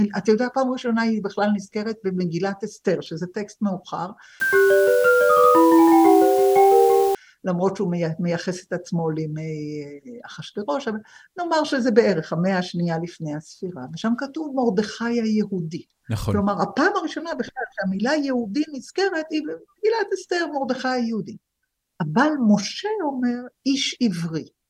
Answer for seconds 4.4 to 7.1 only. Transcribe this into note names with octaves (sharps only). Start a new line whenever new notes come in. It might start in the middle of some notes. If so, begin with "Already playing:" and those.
G6
G4 F#6
D5
B4
B4 F6
D5
D#6
B4 D6
D#6
E4 B5
E4
G#5
E4 G5
G4 F#5
C5
G4
G4 G5
A#4
G4